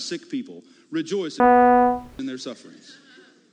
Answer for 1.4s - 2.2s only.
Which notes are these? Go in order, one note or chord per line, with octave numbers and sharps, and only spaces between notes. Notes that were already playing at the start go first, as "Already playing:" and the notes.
Already playing: B3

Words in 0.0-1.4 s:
sick people rejoice